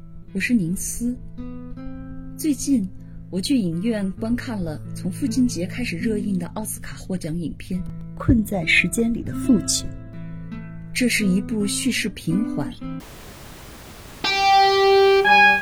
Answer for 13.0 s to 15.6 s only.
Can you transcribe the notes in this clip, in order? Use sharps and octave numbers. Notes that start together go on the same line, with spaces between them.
G4
G3 G#5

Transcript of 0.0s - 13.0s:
我是宁思。最近我去影院观看了从父亲节开始热映的奥斯卡获奖影片《困在时间里的父亲》。这是一部叙事平缓、